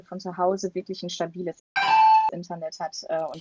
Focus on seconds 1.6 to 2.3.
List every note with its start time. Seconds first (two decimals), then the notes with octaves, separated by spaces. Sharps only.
1.77 G5
1.83 B5
1.88 A5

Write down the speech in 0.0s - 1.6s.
von zu Hause wirklich ein stabiles